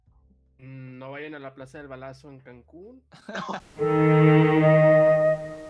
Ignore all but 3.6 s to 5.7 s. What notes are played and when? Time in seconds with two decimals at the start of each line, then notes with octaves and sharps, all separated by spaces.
3.79 D#3 A4
4.62 D#5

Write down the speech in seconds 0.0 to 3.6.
Mm, No vayan a la Plaza del Balazo en Cancún.